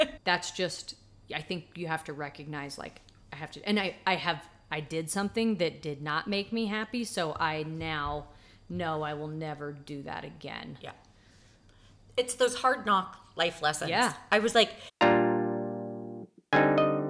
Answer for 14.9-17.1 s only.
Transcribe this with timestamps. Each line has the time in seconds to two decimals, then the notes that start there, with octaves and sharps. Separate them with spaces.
15.01 A#2 G3 D4 F4 A#5
16.53 D3 G3 C4 D#4 G#5
16.78 D#5